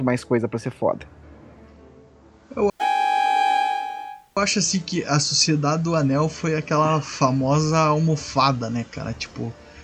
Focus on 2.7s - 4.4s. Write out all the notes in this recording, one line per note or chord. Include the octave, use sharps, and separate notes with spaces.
G5 G#5